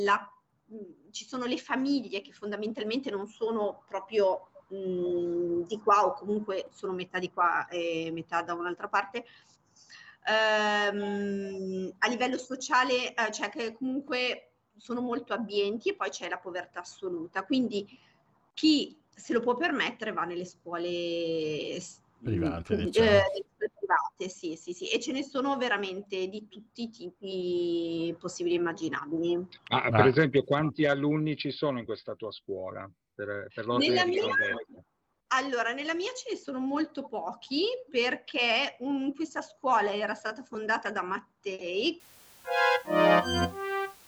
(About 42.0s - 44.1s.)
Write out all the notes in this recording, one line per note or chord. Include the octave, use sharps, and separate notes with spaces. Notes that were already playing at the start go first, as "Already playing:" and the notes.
B4 C5 F5 G#5
F3 G#3 D#4 F4 D5 D#5
F2 B3 F4 G6
G4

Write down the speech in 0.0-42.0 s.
la- ci sono le famiglie che fondamentalmente non sono proprio mm, di qua o comunque sono metà di qua e metà da un'altra parte ehm, a livello sociale, eh, cioè che comunque sono molto abbienti e poi c'è la povertà assoluta. Quindi chi se lo può permettere va nelle scuole Private, diciamo. eh, private, sì, sì, sì, e ce ne sono veramente di tutti i tipi possibili e immaginabili. Ma Ma- per esempio, quanti alunni ci sono in questa tua scuola? Per, per Nella mia, grandezza. Allora, nella mia ce ne sono molto pochi perché un- questa scuola era stata fondata da Mattei,